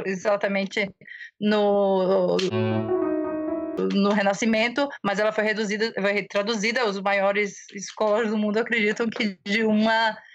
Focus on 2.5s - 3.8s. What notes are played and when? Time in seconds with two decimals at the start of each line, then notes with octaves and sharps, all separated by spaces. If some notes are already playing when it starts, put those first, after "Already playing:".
Already playing: A2 A3 F#4
2.71 E4
2.88 F#4
2.95 E4
3.02 D#4
3.24 D#4
3.48 E4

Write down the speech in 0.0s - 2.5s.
exatamente no,